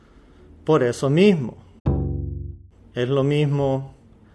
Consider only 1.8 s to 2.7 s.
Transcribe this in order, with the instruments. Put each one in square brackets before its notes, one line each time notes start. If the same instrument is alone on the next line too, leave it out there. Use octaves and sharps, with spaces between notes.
[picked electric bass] F#1 C#2